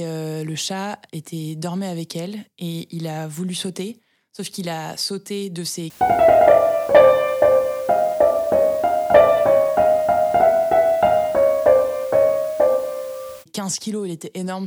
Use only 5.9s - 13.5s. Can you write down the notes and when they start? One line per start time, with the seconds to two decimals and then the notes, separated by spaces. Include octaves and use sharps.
6.01 F#5
6.10 F5
6.19 E5
6.28 D#5 F5
6.41 F5
6.48 D5 E5
6.89 C#5
6.95 C5 D5
7.42 C5 D5
7.89 D#5 F5
8.20 D5 E5
8.52 C#5 D#5
8.84 D#5 F5
9.10 F5
9.14 D5 E5
9.46 C#5 D#5
9.77 D#5 F5
10.09 D#5 F5
10.34 F5
10.40 E5 F#5
10.71 E5 F#5
11.03 D#5 F5
11.35 C#5 D#5
11.66 C5 D5
12.12 C#5 D#5
12.60 C5 D5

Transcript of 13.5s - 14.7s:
15 kilos. Il était énorme,